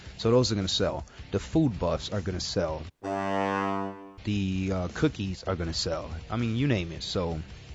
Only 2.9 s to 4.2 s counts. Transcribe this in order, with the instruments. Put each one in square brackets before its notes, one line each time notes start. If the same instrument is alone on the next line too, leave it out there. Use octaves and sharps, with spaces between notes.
[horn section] G2